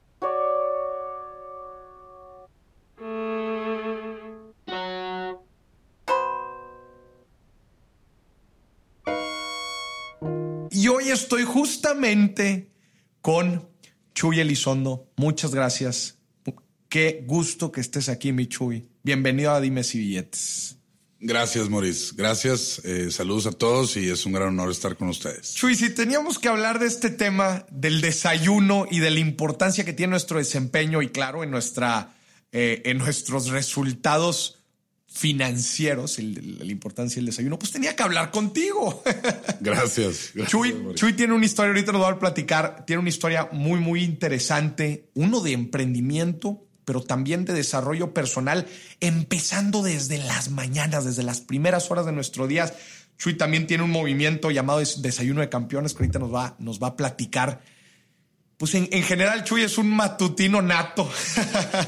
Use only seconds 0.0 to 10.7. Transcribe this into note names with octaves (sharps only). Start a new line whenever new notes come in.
F#4 C#5 D5
A3 G#4
F#4 C#5
B2 C5 B5
D#4 B4 F5 C#6
D#3 F4